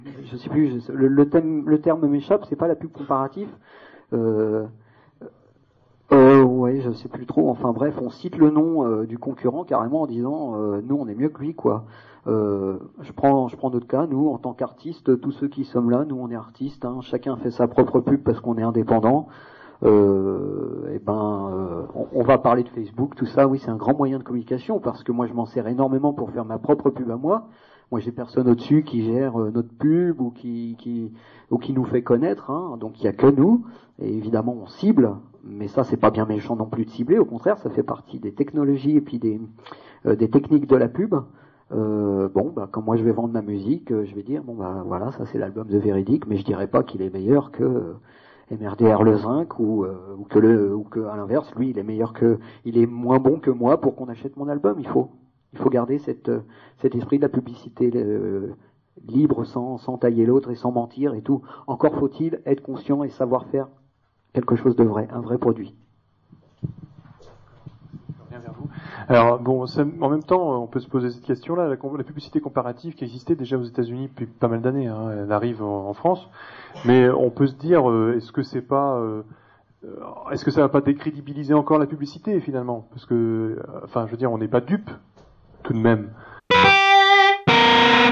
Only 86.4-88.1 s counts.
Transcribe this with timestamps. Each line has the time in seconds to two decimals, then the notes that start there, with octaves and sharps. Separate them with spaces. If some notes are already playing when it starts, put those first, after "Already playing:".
86.51 F#2 B4
86.64 G4
87.48 B3 A#4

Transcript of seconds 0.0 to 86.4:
je sais plus, le, le, thème, le terme m'échappe. C'est pas la pub comparative. Euh, euh, ouais, je sais plus trop. Enfin bref, on cite le nom euh, du concurrent carrément en disant euh, nous on est mieux que lui quoi. Euh, je prends je prends notre cas, nous en tant qu'artistes, tous ceux qui sommes là, nous on est artistes, hein, chacun fait sa propre pub parce qu'on est indépendant. Euh, et ben euh, on, va parler de Facebook, tout ça, oui c'est un grand moyen de communication parce que moi je m'en sers énormément pour faire ma propre pub à moi. Moi j'ai personne au-dessus qui gère notre pub ou qui, qui ou qui nous fait connaître, hein, donc il y a que nous. Et évidemment on cible, mais ça c'est pas bien méchant non plus de cibler, au contraire ça fait partie des technologies et puis des, euh, des techniques de la pub. Euh, bon, bah, quand moi je vais vendre ma musique, euh, je vais dire bon bah voilà ça c'est l'album de Véridique, mais je dirais pas qu'il est meilleur que euh, MRDR le zinc ou, euh, ou que le ou que à l'inverse lui il est meilleur que il est moins bon que moi pour qu'on achète mon album. Il faut il faut garder cette cet esprit de la publicité libre sans sans tailler l'autre et sans mentir et tout. Encore faut-il être conscient et savoir faire quelque chose de vrai, un vrai produit. Alors bon, en même temps, on peut se poser cette question-là. La, la publicité comparative qui existait déjà aux États-Unis depuis pas mal d'années, hein, elle arrive en, France, mais on peut se dire, euh, est-ce que c'est pas, euh, est-ce que ça va pas décrédibiliser encore la publicité finalement? Parce que, euh, enfin, je veux dire, on n'est pas dupe tout de même.